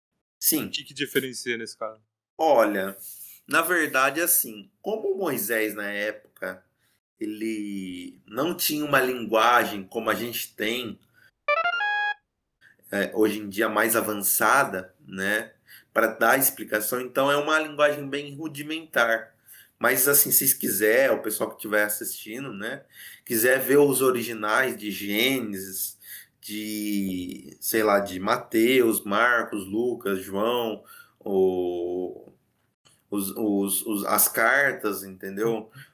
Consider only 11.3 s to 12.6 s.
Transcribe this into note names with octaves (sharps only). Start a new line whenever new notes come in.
D5
E5
F5
F6
G#5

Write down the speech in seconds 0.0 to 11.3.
Sim, O que, que diferencia nesse caso? Olha, na verdade, assim, como Moisés na época ele não tinha uma linguagem como a gente tem